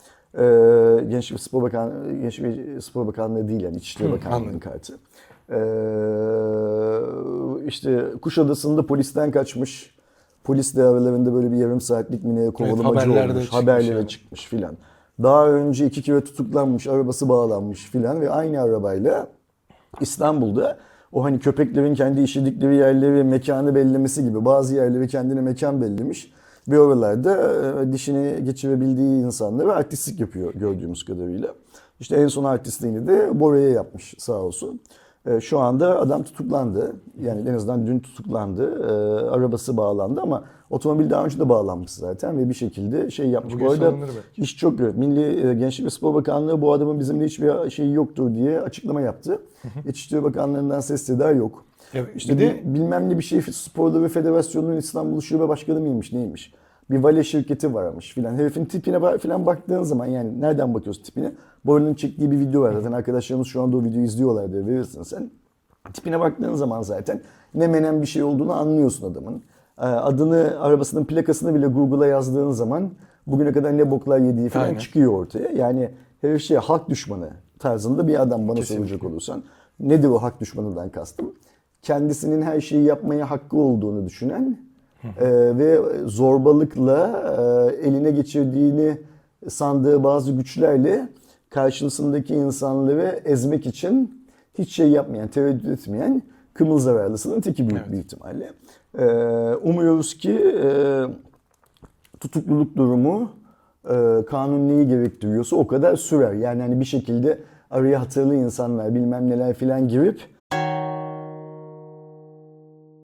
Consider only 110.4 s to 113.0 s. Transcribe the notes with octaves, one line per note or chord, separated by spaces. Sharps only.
D#3 F#4 C#5